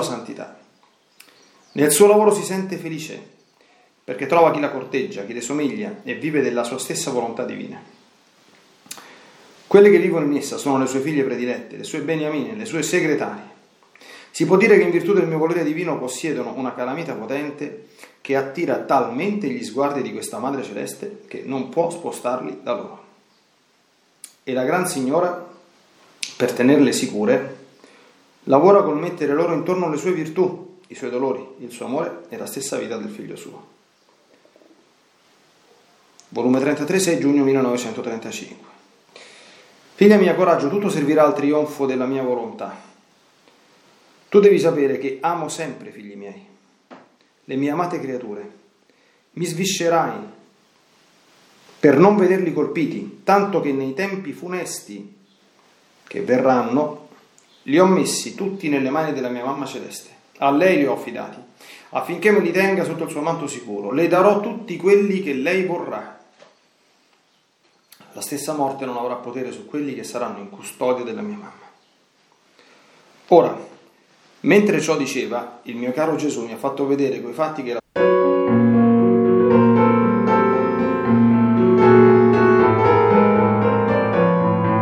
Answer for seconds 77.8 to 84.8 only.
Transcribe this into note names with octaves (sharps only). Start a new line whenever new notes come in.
F#3 B4 C#5
C#4
A#2
A#3
F#3
F#3
B4
A#2 A#4 C5
C4 A4 B4
G3
C4 G4 A4
C4
C4
A#2
A3
F#3
A4
A#2 F#4 G#4
A#2
A3 F#4 G#4
A2 G4 A4
A4
A2 G#4 A#4
G#3 A4 B4
A2 A4 B4
C4 A#4 C5
C4 C5 D5
F3 B4 C#5
A2
A2